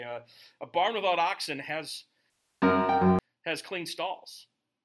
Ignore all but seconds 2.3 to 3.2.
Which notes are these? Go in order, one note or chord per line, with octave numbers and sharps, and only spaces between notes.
F#2 A#4
G5
F#2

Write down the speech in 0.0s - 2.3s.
Uh, a barn without oxen has